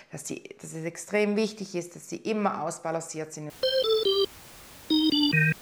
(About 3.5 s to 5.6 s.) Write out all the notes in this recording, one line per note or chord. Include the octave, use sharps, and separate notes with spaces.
C5
A4
G4
D#4
D4
D#3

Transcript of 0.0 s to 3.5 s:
dass, sie, dass es extrem wichtig ist, dass sie immer ausbalanciert sind.